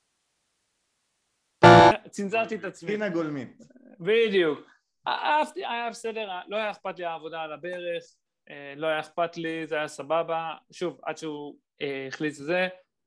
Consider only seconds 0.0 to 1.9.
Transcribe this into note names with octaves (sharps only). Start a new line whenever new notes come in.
A#2 E3 F3 F4 D5 F5 A5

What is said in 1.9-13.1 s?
צנזרתי את עצמי. פינה גולמית. בדיוק. אהבתי, היה בסדר, לא היה אכפת לי העבודה על הברך, אה, לא היה אכפת לי, זה היה סבבה, שוב, עד שהוא אה, החליט את זה,